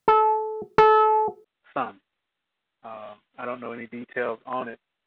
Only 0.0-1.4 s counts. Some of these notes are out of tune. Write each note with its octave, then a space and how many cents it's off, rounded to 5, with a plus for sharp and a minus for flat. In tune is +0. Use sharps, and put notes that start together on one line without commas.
A4 -20
A4 -25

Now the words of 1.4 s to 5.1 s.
son. Uh, I don't know any details on it.